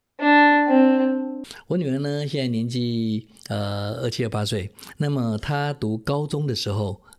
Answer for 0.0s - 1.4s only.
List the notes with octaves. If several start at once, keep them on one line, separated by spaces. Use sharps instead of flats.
D4
C4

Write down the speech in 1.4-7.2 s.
我女儿呢，现在年纪呃二七二八岁，那么她读高中的时候。